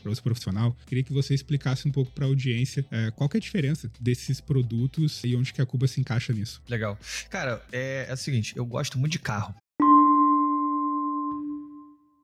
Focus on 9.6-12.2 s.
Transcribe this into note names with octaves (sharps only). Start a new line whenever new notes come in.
D4 C6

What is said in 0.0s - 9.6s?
para uso profissional? Queria que você explicasse um pouco para a audiência uh, qual que é a diferença desses produtos e onde que a Cuba se encaixa nisso. Legal. Cara, é, é o seguinte, eu gosto muito de carro.